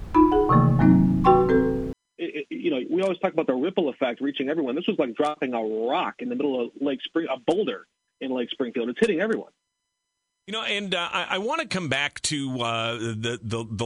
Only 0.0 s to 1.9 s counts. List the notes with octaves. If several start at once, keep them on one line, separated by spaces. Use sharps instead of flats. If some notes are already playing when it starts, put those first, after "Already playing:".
D#4 F4 B5
G#4 F#5
C3 D#3 E3 A3 A#3
G2 F#3 A#3 C4 D#4
F#4 B4 G5 C6 C#6
C4 A4 B4